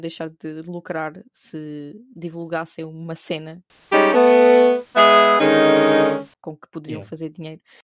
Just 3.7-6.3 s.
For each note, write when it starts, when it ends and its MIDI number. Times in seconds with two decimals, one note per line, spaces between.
3.92 4.10 55
3.92 4.10 56
3.92 4.10 61
3.92 4.10 63
3.92 4.10 67
4.14 4.75 57
4.14 4.75 59
4.96 5.36 56
4.96 5.36 59
4.96 5.36 68
4.96 5.36 76
5.39 6.17 50
5.39 6.17 51
5.39 6.17 56
5.39 6.17 61
5.39 6.17 63